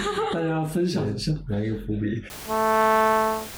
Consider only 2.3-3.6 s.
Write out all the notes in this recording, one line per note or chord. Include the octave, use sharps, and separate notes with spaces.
A3